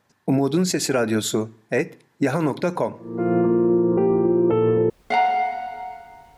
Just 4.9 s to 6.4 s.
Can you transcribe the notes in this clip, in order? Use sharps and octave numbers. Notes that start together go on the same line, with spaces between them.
F5 F#5 A#5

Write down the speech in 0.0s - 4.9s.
Umutun Sesi Radyosu et yaha.com